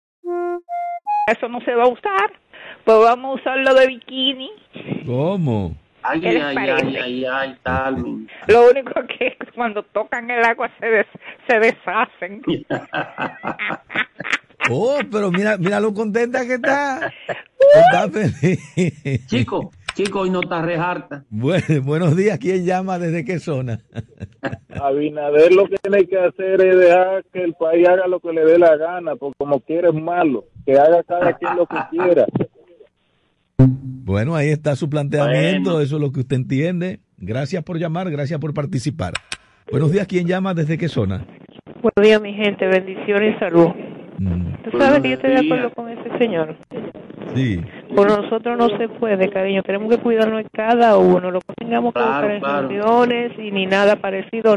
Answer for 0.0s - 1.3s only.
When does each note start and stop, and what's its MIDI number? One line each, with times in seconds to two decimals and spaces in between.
0.24 0.54 65
0.69 0.97 77
1.06 1.24 80